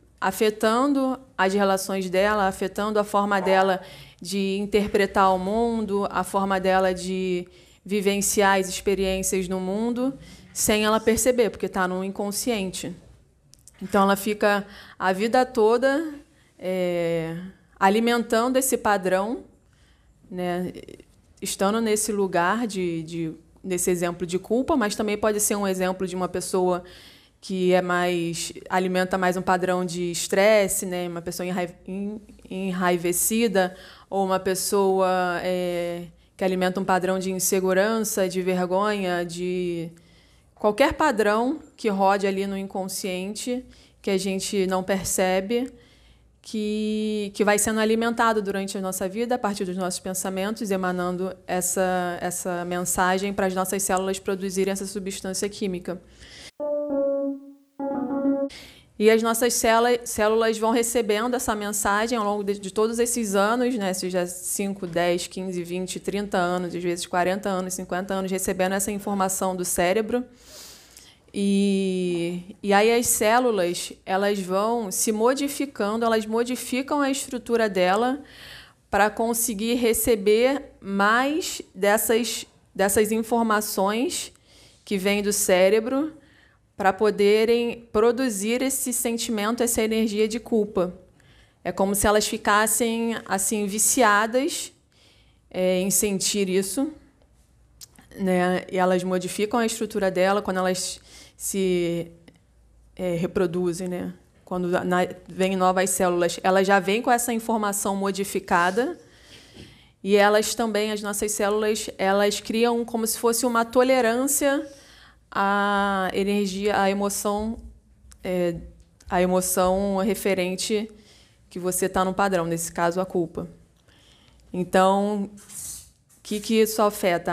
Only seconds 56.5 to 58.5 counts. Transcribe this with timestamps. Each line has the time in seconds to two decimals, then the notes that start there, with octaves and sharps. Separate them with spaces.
56.60 D4
56.90 C#4
57.79 C#4
57.91 C#4
57.95 B3
58.10 C#4
58.25 C#4